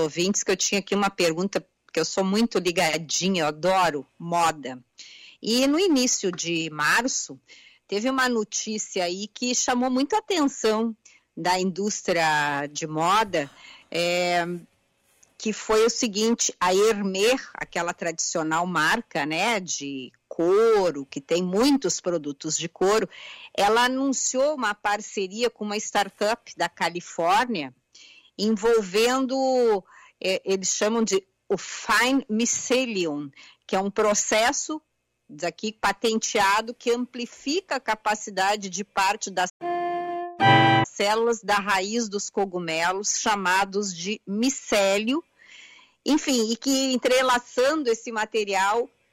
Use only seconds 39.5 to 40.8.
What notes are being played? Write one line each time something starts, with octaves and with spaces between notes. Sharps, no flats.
F4
A#2 C#3 E4 G5 B5